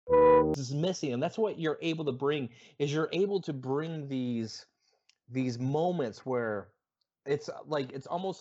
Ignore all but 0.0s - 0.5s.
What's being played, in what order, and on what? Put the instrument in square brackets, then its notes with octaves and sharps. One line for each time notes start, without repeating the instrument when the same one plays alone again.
[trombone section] D#2 B4
D#3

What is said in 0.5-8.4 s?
just missing, and that's what you're able to bring is you're able to bring these these moments where it's uh, like it's almost